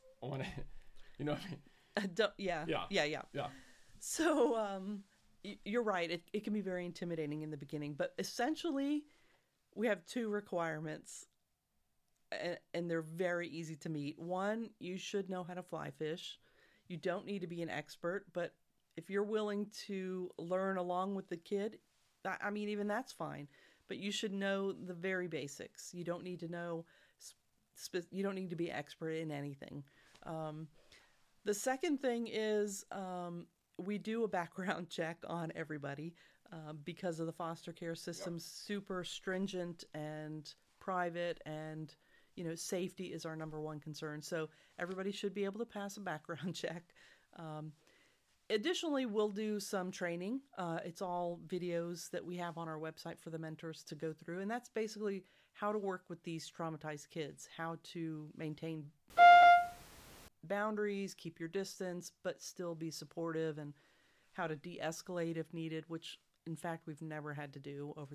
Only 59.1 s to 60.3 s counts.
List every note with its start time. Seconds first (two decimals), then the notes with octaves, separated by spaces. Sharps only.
59.19 F5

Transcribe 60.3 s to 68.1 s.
boundaries, keep your distance, but still be supportive, and how to de escalate if needed, which in fact we've never had to do over